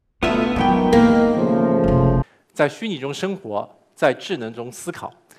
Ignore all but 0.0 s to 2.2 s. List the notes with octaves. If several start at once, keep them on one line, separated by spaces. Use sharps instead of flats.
B2 A3 B3 D4 F4 E5
G#2 D#3 F#3 B3 G5
E3 A#3
C#3 F3 A3
F#1 C3